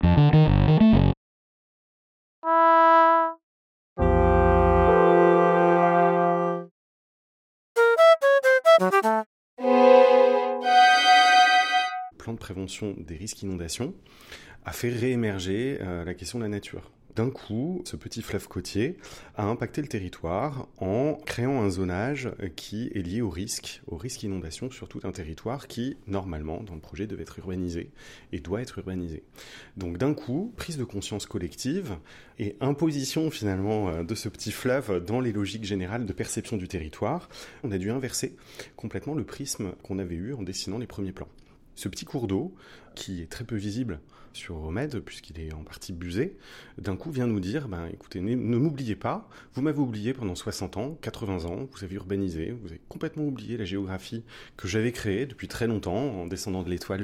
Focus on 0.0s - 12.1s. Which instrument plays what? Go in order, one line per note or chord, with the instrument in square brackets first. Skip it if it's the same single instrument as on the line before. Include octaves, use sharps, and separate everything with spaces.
[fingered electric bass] F2
D3
D#3
G1
D#3
A3
F#1
[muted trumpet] E4
[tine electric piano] A1 E2 [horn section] F3 G4
[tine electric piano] F4 A4 B4
F5
[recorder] A#4
E5
C#5
C5
E5
F#3
G4
A3
[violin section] B3 G#4 C5
F#5 D#6 G6 B6